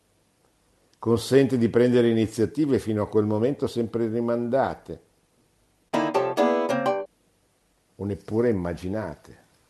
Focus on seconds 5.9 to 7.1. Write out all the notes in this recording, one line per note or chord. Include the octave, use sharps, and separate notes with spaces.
D3 D#3 A#3 D#4 E4
C2 F3 G4 A4 C#5 A5
A#3 B3 D4 E4 G#4 B4
C#3 A#3 C4
G2 D5 G5 C6